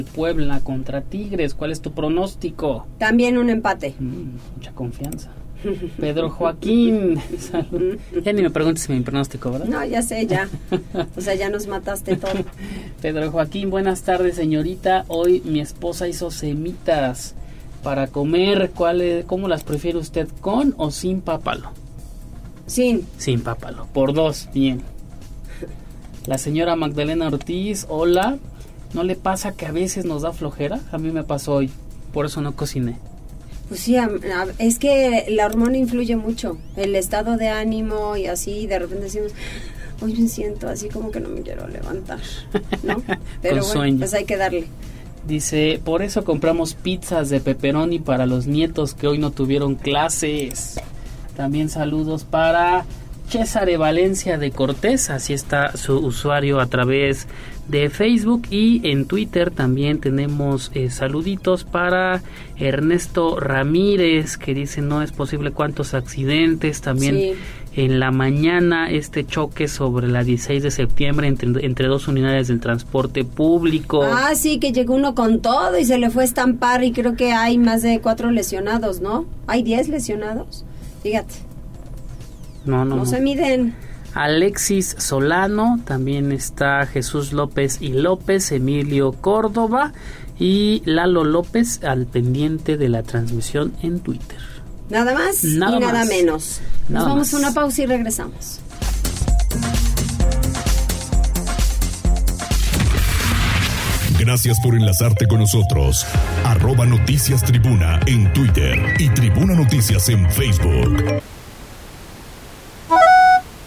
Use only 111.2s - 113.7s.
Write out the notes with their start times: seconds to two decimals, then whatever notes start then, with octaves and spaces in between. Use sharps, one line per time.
112.91 E4
112.96 F#5
113.01 E5
113.06 F#5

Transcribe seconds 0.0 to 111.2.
Puebla contra Tigres, ¿cuál es tu pronóstico? También un empate. Mm, mucha confianza. Pedro Joaquín, salud. ya ni me preguntes mi pronóstico, ¿verdad? No, ya sé, ya. O sea, ya nos mataste todo. Pedro Joaquín, buenas tardes, señorita. Hoy mi esposa hizo semitas para comer, ¿cuál ¿cómo las prefiere usted? ¿Con o sin pápalo? Sin. Sin pápalo. Por dos, bien. La señora Magdalena Ortiz, hola. ¿No le pasa que a veces nos da flojera? A mí me pasó hoy, por eso no cociné. Pues sí, es que la hormona influye mucho, el estado de ánimo y así, de repente decimos, hoy me siento así como que no me quiero levantar, ¿no? Pero bueno, pues hay que darle. Dice, por eso compramos pizzas de pepperoni para los nietos que hoy no tuvieron clases. También saludos para César Valencia de Cortés, así está su usuario a través de Facebook y en Twitter también tenemos eh, saluditos para Ernesto Ramírez que dice no es posible cuántos accidentes, también en la mañana este choque sobre la 16 de septiembre entre, entre dos unidades del transporte público. Ah, sí, que llegó uno con todo y se le fue a estampar y creo que hay más de cuatro lesionados, ¿no? Hay diez lesionados, fíjate. No, no, no. se miden. Alexis Solano, también está Jesús López y López, Emilio Córdoba y Lalo López al pendiente de la transmisión en Twitter. Nada más y nada menos. Nos vamos a una pausa y regresamos. Gracias por enlazarte con nosotros. Arroba Noticias Tribuna en Twitter y Tribuna Noticias en Facebook.